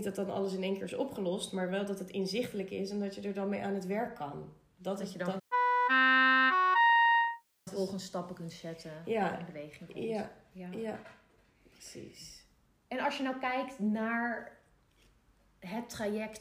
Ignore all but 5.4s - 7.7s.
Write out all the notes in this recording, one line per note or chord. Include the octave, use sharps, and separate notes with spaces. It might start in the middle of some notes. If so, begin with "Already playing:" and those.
B4
C4
F#4
A#5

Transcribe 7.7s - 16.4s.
volgens stappen kunt zetten ja, in beweging komt. Ja, ja. ja, precies. En als je nou kijkt naar het traject